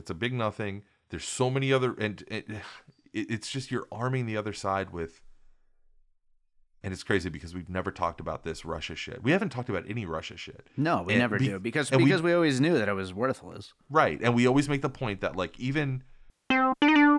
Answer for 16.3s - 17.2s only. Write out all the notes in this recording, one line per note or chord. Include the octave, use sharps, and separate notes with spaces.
C4
D4
D#4
D4